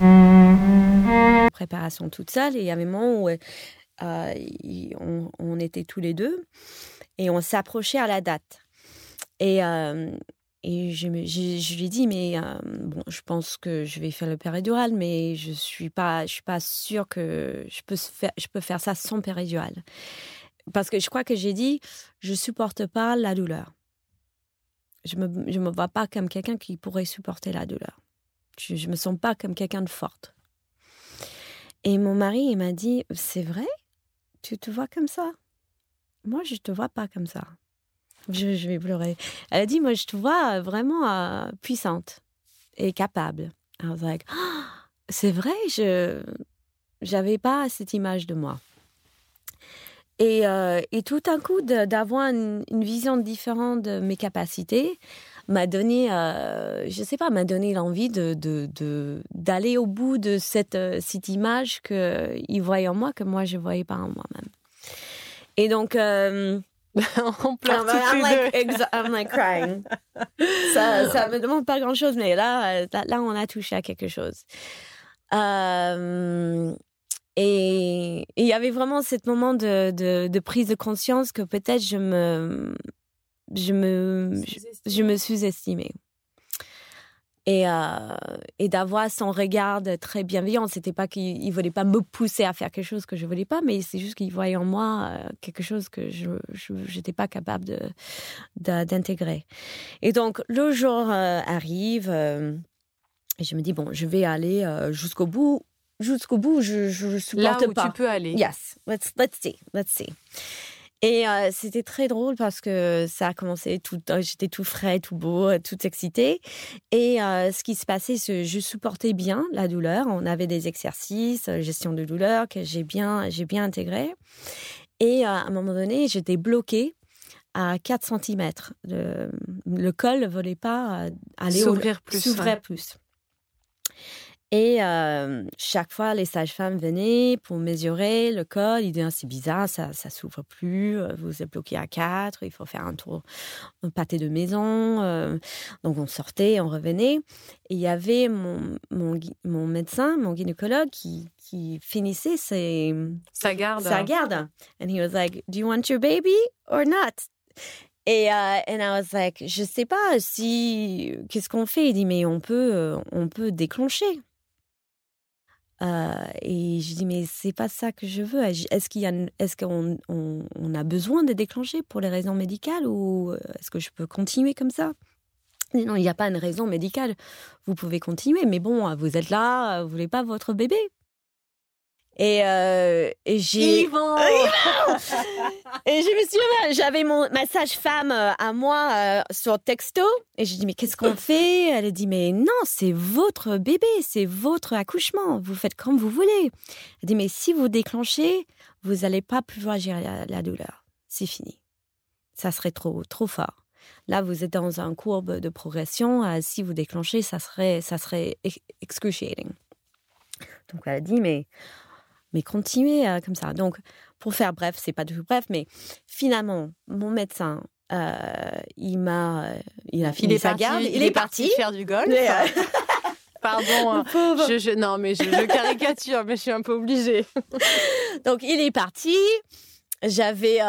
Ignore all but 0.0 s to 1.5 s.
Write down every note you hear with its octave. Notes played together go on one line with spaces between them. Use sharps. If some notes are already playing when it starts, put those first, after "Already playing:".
Already playing: F#3
G3
A#3